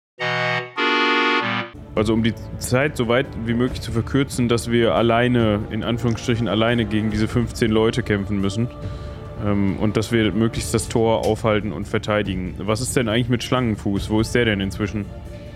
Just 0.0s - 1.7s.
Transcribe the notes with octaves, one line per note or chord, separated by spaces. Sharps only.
B2 E3 D#5 F#5 A#5
B3 D4 F4 F#4 G#4 A#4
A#2 G3 B3